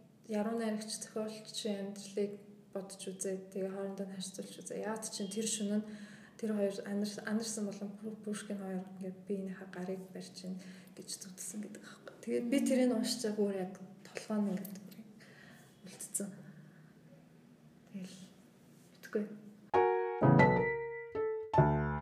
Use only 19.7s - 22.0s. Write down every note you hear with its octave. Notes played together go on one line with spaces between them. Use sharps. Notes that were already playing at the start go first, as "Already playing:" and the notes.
F#4 A#4 G#5
A2 C#3 E3 B3
B1 A4 B4 A5 B6
A#4
A4
D2 A5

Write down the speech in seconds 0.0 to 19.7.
яруу найрагч зохиолчийн амьдралыг бодож үзээд тэгээ хоорондоо харьцуулж үзээ. Яад чинь тэр шөнө нь тэр хоёр Андерсон болон Пушкин хоёр ингээд биенийхээ гарыг барьж ин гэж зүтсэн гэдэг аахгүй. Тэгээд би тэрийг уншиж байгаа өөр яг толгой нь ингээд үлдсэн. Тэгэл мэдгүй.